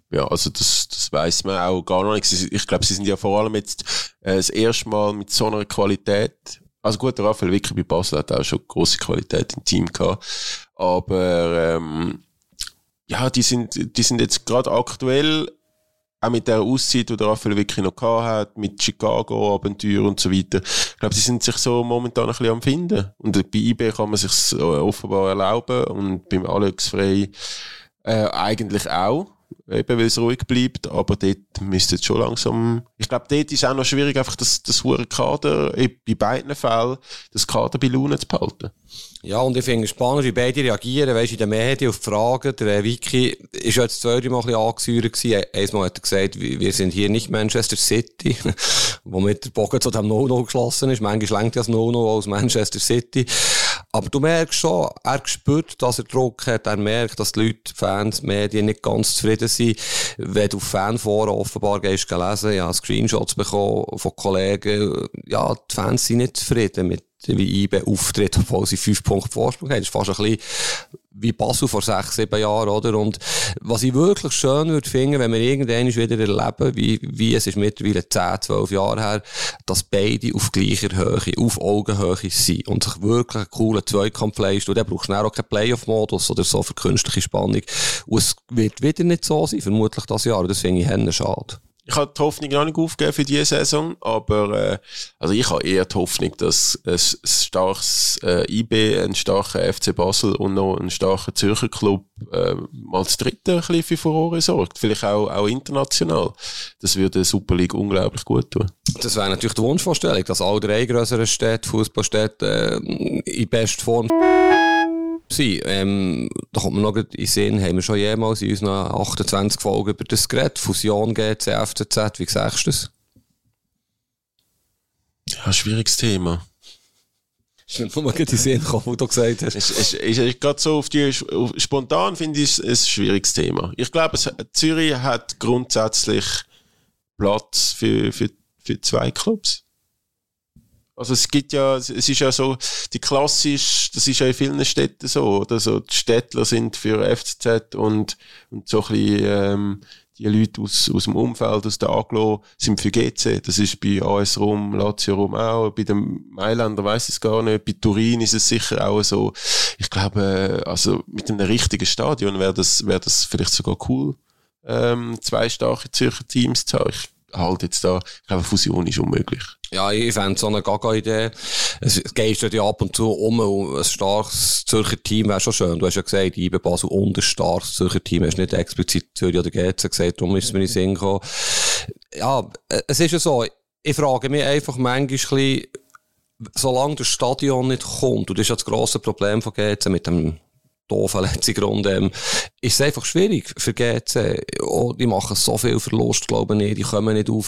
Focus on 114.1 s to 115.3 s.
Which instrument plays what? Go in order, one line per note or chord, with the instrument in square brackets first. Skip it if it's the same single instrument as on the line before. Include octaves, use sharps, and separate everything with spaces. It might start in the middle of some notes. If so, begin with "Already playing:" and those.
Already playing: [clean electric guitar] E4
[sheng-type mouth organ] F#4
G#5